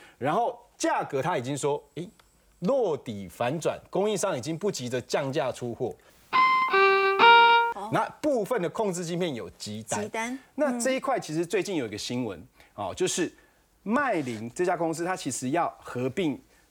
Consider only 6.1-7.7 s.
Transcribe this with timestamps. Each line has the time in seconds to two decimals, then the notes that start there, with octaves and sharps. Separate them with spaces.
6.33 C6
6.71 G4
7.19 A#4